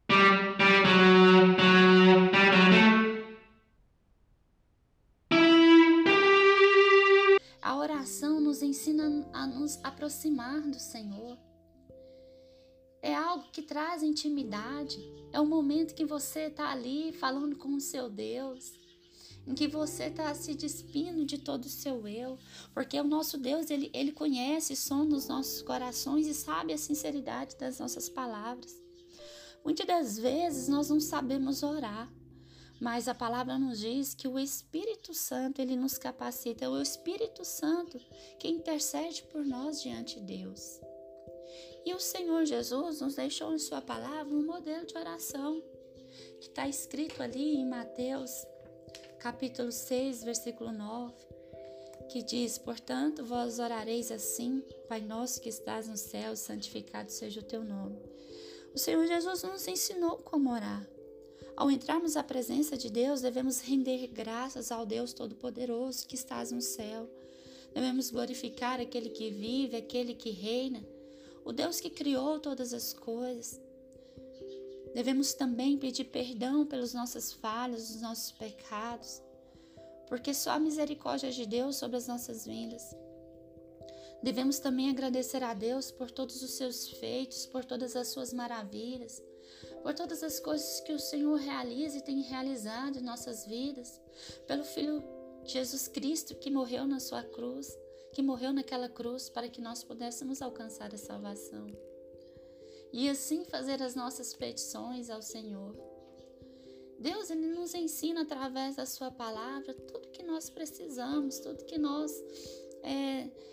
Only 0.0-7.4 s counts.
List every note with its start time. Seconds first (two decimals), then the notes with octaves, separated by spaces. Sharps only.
0.10 G3
0.60 G3
0.85 F#3
1.59 F#3
2.34 G3
2.53 F#3
2.72 A3
5.32 E4
6.06 G4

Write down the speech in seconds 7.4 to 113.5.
A oração nos ensina a nos aproximar do Senhor. É algo que traz intimidade. É o momento que você está ali falando com o seu Deus em que você está se despindo de todo o seu eu, porque o nosso Deus, ele, ele conhece o som dos nossos corações e sabe a sinceridade das nossas palavras. Muitas das vezes nós não sabemos orar, mas a palavra nos diz que o Espírito Santo, ele nos capacita, é o Espírito Santo que intercede por nós diante de Deus. E o Senhor Jesus nos deixou em Sua palavra um modelo de oração, que está escrito ali em Mateus capítulo 6, versículo 9, que diz: Portanto, vós orareis assim, Pai nosso que estás no céu, santificado seja o teu nome. O Senhor Jesus nos ensinou como orar. Ao entrarmos à presença de Deus, devemos render graças ao Deus Todo-Poderoso que estás no céu. Devemos glorificar aquele que vive, aquele que reina, o Deus que criou todas as coisas. Devemos também pedir perdão pelas nossas falhas, os nossos pecados, porque só a misericórdia de Deus sobre as nossas vidas. Devemos também agradecer a Deus por todos os seus feitos, por todas as suas maravilhas, por todas as coisas que o Senhor realiza e tem realizado em nossas vidas, pelo Filho Jesus Cristo que morreu na sua cruz, que morreu naquela cruz para que nós pudéssemos alcançar a salvação e assim fazer as nossas petições ao Senhor. Deus ele nos ensina através da sua palavra tudo que nós precisamos, tudo que nós é,